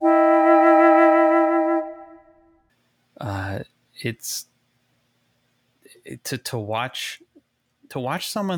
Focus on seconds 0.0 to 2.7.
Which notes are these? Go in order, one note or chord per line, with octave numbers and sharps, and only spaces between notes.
E4 D#5 G5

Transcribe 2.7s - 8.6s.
uh, it's to to watch to watch someone